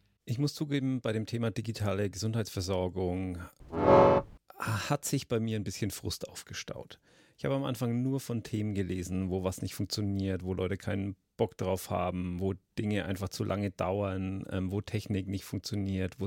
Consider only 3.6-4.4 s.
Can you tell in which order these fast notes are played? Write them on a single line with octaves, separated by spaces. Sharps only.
E2 G2 B2 F#3 D3